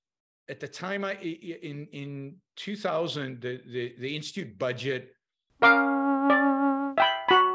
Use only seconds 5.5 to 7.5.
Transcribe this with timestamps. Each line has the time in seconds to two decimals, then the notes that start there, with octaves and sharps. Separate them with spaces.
5.62 C#4 A#4 F5 D6
6.30 D5
6.98 E5 G5 B5
7.29 F#4 B5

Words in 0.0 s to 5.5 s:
at the time I in in 2000 the the, the institute budget